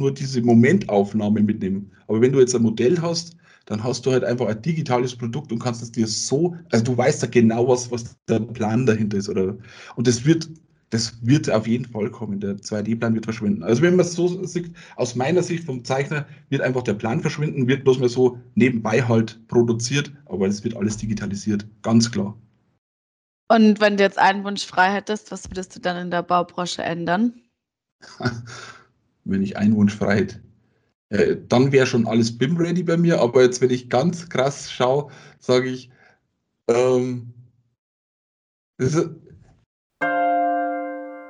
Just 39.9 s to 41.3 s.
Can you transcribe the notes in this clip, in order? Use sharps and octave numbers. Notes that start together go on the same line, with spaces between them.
D4 C5 F5